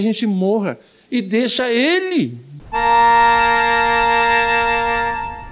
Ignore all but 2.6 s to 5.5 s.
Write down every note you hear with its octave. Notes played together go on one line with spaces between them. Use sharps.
A#3 A5 A#5